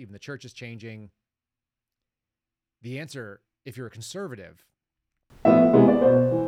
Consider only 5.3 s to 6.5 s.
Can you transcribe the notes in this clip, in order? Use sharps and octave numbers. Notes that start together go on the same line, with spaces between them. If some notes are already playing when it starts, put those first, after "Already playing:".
A2 F3 B3 E5
C3 E3 G#3 B3
D5
B2 B3 C5
E3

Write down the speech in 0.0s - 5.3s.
Even the church is changing. The answer, if you're a conservative,